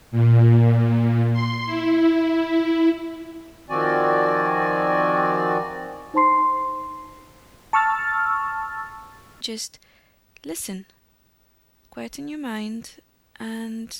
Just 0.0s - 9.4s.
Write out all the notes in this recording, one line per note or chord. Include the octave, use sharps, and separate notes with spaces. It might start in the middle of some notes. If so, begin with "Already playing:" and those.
A#2
C6
E4
D#3 F3 C4 F#4 D5 G#5
D#4 C5 A5 C6 C7
A5 C#6 E6 F6 A6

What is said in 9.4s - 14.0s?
just listen. Quieten your mind and